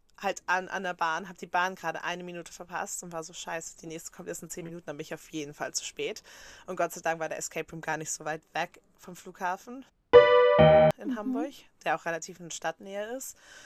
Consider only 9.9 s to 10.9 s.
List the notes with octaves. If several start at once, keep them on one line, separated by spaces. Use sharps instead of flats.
B4 D5
D#2 D#5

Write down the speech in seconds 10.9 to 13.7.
in mhm. Hamburg, der auch relativ in Stadtnähe ist.